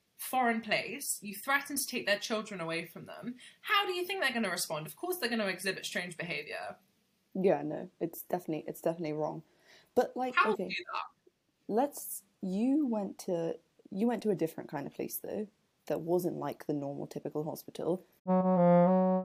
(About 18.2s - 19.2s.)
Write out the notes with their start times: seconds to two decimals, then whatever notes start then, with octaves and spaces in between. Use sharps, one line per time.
18.28 F#3
18.43 F#3
18.57 F3
18.87 F#3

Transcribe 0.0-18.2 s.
foreign place, you threaten to take their children away from them, how do you think they're going to respond? Of course, they're going to exhibit strange behavior. Yeah, no, it's definitely it's definitely wrong. But like, How okay, do that? let's. You went to you went to a different kind of place though, that wasn't like the normal typical hospital,